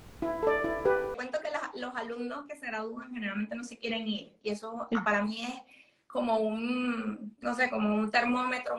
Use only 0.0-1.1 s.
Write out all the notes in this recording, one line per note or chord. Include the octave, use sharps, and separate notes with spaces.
E4
A4 D5
E4
G4 B4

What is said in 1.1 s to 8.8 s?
cuento que los alumnos que se gradúan generalmente no se quieren ir y eso para mí es como un, no sé, como un termómetro